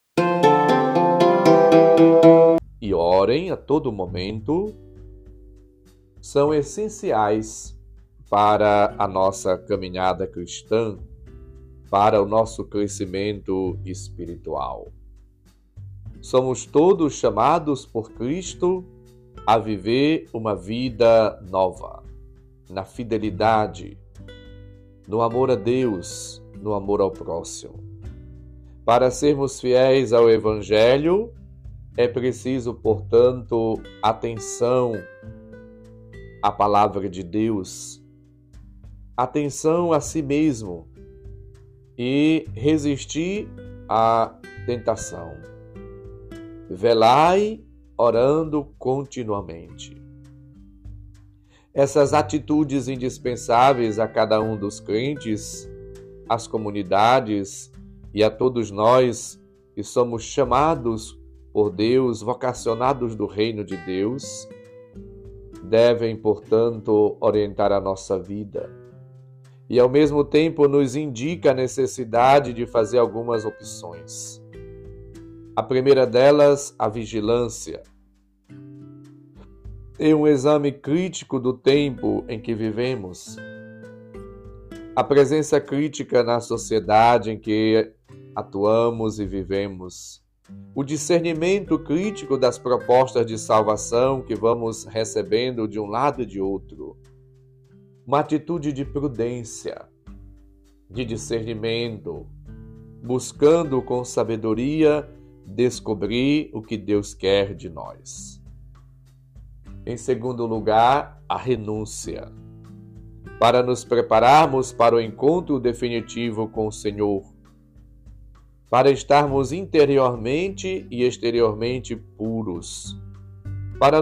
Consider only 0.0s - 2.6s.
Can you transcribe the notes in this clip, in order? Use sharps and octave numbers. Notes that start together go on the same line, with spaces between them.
F3 C5
D3 A4
C4 G4
F3
G3 F4
E3 G4
E3 G4
E3
E3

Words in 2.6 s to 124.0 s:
e orem a todo momento. São essenciais para a nossa caminhada cristã, para o nosso crescimento espiritual. Somos todos chamados por Cristo a viver uma vida nova, na fidelidade, no amor a Deus, no amor ao próximo. Para sermos fiéis ao Evangelho, é preciso, portanto, atenção à palavra de Deus, atenção a si mesmo e resistir à tentação. Velai orando continuamente. Essas atitudes indispensáveis a cada um dos crentes, às comunidades e a todos nós que somos chamados por Deus, vocacionados do reino de Deus, devem, portanto, orientar a nossa vida. E ao mesmo tempo nos indica a necessidade de fazer algumas opções. A primeira delas, a vigilância e um exame crítico do tempo em que vivemos. A presença crítica na sociedade em que atuamos e vivemos. O discernimento crítico das propostas de salvação que vamos recebendo de um lado e de outro. Uma atitude de prudência, de discernimento, buscando com sabedoria descobrir o que Deus quer de nós. Em segundo lugar, a renúncia. Para nos prepararmos para o encontro definitivo com o Senhor. para estarmos interiormente e exteriormente puros, para